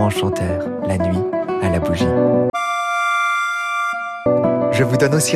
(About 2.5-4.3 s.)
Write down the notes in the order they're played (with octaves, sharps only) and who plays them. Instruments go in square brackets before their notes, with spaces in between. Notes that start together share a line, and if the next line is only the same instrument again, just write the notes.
[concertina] F5 D6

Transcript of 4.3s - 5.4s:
Je vous donne aussi